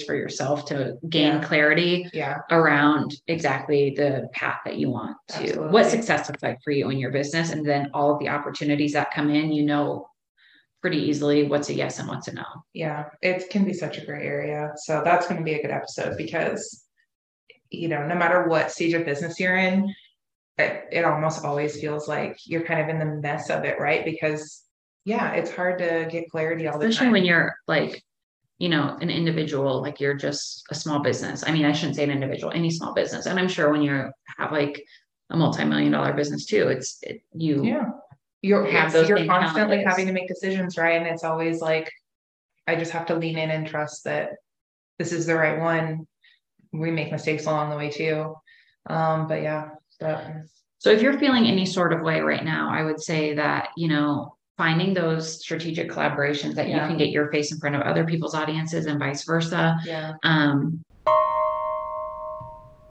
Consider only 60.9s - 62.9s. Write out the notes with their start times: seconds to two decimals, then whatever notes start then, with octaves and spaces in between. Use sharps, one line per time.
61.07 D#5 A#5 C6 C#6